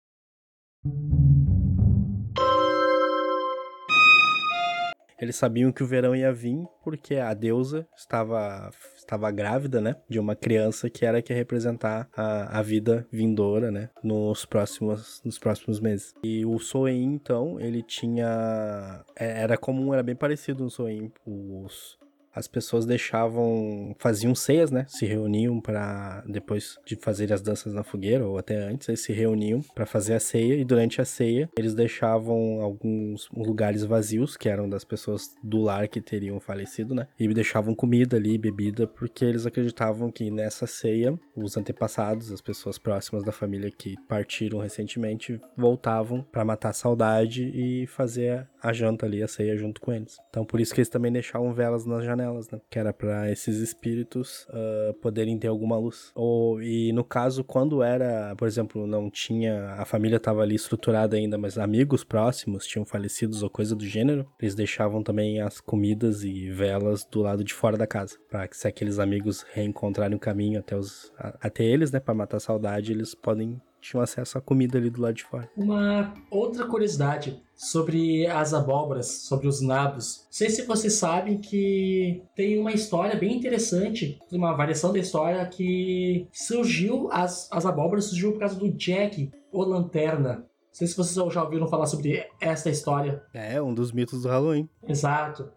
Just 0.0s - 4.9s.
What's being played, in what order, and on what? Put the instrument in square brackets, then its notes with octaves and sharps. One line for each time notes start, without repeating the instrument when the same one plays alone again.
[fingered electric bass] D3
D#2 C#3
G1 C2 F#2
D#2 G#2 B2 G3
[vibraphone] D#4 F#4 C#5 [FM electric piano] C5 [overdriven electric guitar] C6 [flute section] E6 G6
[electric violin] D#6
F5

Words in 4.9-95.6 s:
eles sabiam que o verão ia vir porque a deusa estava, estava grávida, né? De uma criança que era que ia representar a, a vida vindoura, né? Nos próximos, nos próximos meses. E o Soen, então, ele tinha. é- Era comum, era bem parecido no Soen. Os, as pessoas deixavam, faziam ceias, né? Se reuniam para depois de fazer as danças na fogueira ou até antes, eles se reuniam para fazer a ceia e durante a ceia eles deixavam alguns lugares vazios que eram das pessoas do lar que teriam falecido, né? E deixavam comida ali, bebida, porque eles acreditavam que nessa ceia os antepassados, as pessoas próximas da família que partiram recentemente, voltavam para matar a saudade e fazer a janta ali, a ceia junto com eles. Então por isso que eles também deixavam velas nas janelas, né? Que era para esses espíritos ah, poderem ter alguma luz. Ou, e no caso, quando era, por exemplo, não tinha, a família estava ali estruturada ainda, mas amigos próximos tinham falecidos ou coisa do gênero, eles deixavam também as comidas e velas do lado de fora da casa, para que se aqueles amigos reencontrarem o caminho até os a- até eles, né, para matar a saudade, eles podem tinham acesso à comida ali do lado de fora. Uma outra curiosidade sobre as abóboras, sobre os nabos. Não sei se vocês sabem que tem uma história bem interessante, uma variação da história que surgiu, as, as abóboras surgiu por causa do Jack, o Lanterna. Não sei se vocês já ouviram falar sobre essa história. É, um dos mitos do Halloween. Exato.